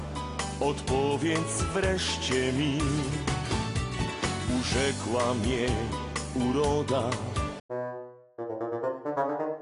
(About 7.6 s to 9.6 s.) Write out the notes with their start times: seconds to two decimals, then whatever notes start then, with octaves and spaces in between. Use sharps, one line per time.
7.70 B2
8.38 A#2
8.49 A2
8.60 A#2
8.72 A#2
8.83 C3
9.05 D3
9.16 C#3
9.28 D3
9.39 D#3